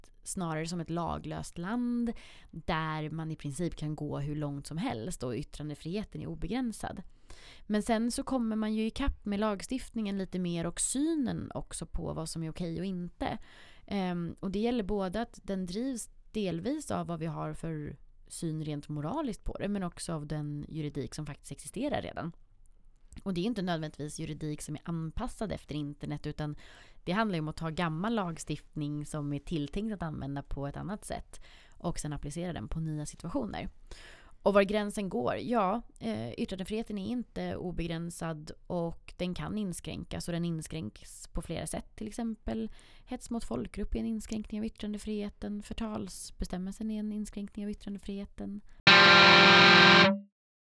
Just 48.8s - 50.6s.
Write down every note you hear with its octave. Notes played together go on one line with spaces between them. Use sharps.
F3 G3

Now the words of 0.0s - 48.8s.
snarare som ett laglöst land där man i princip kan gå hur långt som helst och yttrandefriheten är obegränsad. Men sen så kommer man ju ikapp med lagstiftningen lite mer och synen också på vad som är okej och inte. Um, och det gäller både att den drivs delvis av vad vi har för syn rent moraliskt på det men också av den juridik som faktiskt existerar redan. Och det är inte nödvändigtvis juridik som är anpassad efter internet utan det handlar ju om att ta gammal lagstiftning som är tilltänkt att använda på ett annat sätt och sen applicera den på nya situationer. Och var gränsen går? Ja, eh, yttrandefriheten är inte obegränsad och den kan inskränkas och den inskränks på flera sätt. Till exempel hets mot folkgrupp är en inskränkning av yttrandefriheten. Förtalsbestämmelsen är en inskränkning av yttrandefriheten.